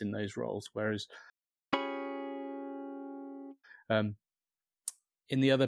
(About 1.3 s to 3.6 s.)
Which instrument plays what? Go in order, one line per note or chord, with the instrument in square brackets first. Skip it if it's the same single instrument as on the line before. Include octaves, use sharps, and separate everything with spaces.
[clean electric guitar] C#4 F4 G4 G#4 C#5 B5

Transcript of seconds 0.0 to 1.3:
in those roles. Whereas